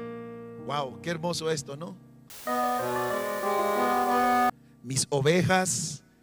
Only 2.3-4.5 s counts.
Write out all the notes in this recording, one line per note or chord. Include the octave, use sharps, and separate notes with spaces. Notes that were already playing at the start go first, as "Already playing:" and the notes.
B3 D#5
D5
B2 C5
D5
G#3 D5
G#3 G4
F4
B3 G4
G4
B3 D5
C5